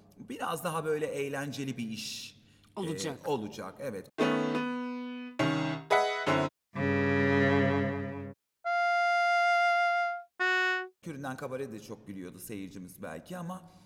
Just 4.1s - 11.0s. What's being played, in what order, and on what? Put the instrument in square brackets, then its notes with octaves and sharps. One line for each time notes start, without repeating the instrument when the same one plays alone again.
[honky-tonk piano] D#3 A3 B3 C#4
B3
C2 D#3 C#4
G#4 B4 D#5 E5 F#5
F#2 D3 C4 C#4 E4
[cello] G2 C#3
[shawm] F5
F#4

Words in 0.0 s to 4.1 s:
biraz daha böyle eğlenceli bir iş. Olacak. Ee, olacak. Evet.